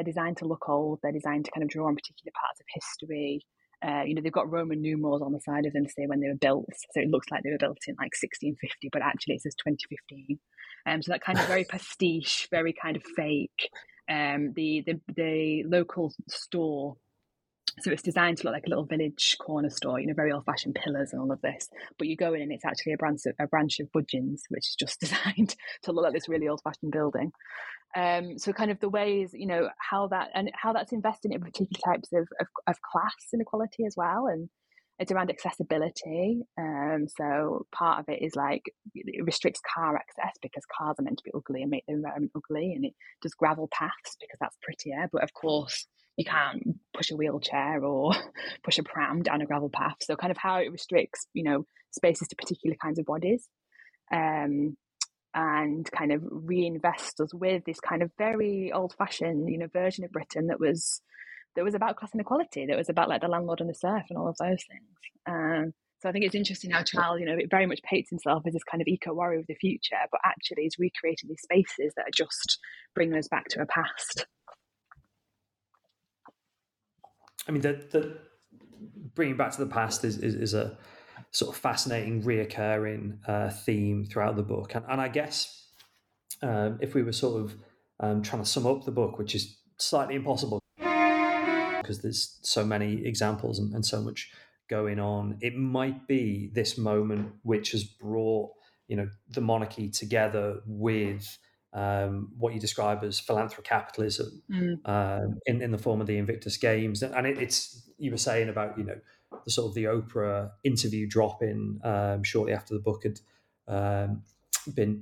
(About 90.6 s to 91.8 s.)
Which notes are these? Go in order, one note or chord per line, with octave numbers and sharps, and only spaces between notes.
D#4 F4
E4 F#4